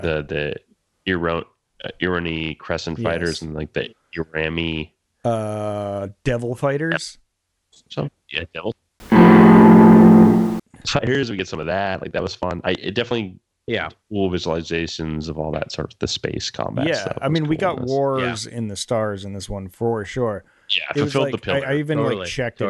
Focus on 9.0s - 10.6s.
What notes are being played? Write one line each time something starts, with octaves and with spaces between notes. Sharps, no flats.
A2 F3